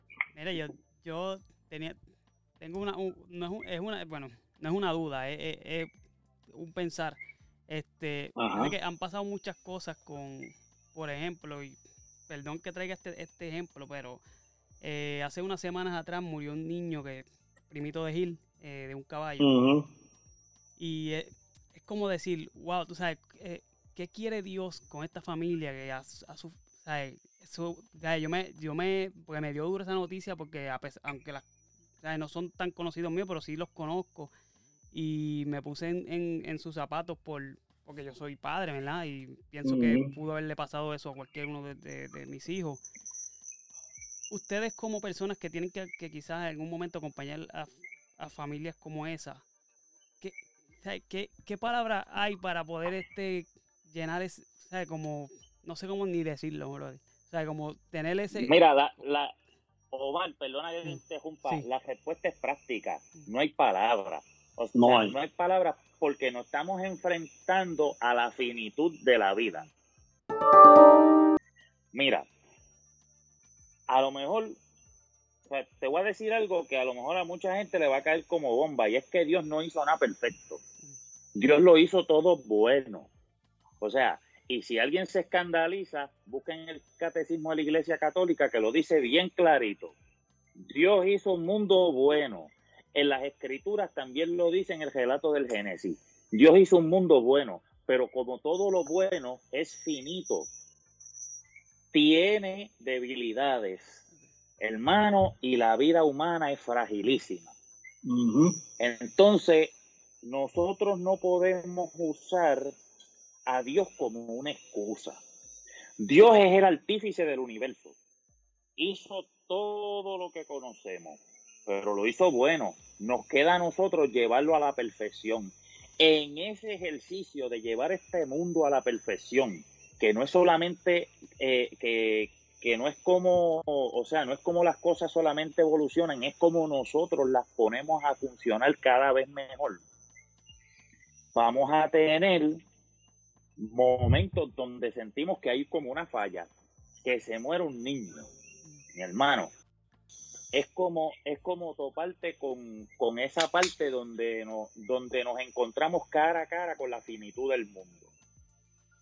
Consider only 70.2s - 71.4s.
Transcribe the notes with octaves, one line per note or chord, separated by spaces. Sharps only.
A4
D5
G4
D4
D#4